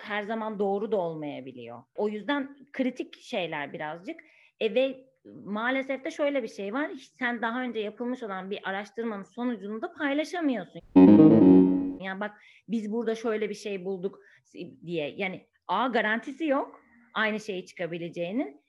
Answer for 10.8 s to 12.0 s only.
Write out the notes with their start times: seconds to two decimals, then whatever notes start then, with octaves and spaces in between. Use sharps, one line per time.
10.96 F#2
11.07 G#2
11.18 D#3
11.30 A2
11.41 F#2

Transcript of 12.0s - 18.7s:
Yani bak biz burada şöyle bir şey bulduk diye. Yani A garantisi yok aynı şeyi çıkabileceğinin.